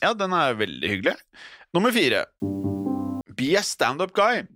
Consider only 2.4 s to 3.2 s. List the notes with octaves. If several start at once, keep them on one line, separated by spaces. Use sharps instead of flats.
G2
G2
C4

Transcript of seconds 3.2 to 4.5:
be a stand-up guy.